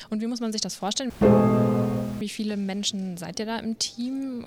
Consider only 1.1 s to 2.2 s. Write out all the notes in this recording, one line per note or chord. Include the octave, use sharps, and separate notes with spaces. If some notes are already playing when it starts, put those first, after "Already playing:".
A1 B2 G#3 A3 G#4 C5